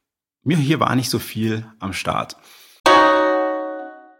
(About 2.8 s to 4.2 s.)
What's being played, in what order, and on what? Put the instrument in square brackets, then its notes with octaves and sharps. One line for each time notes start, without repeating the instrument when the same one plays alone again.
[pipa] C#4 D#4 F#4